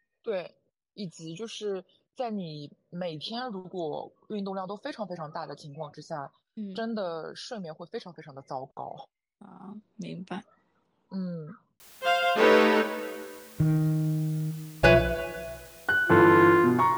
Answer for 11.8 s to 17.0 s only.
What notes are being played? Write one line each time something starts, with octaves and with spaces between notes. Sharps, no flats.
C5 F5
A3 D#4 G4 A4 B4 C#5
D#3
B1 F3 B4 C#5 E5 G#5
F#6
G1 E3 F4 A4
B2
A#5 C#6